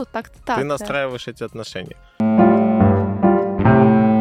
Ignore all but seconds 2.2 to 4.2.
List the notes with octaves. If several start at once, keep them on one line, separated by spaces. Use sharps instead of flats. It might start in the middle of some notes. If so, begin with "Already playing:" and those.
Already playing: A2
G3 F4
G2
G3 F4
G2
A2 C3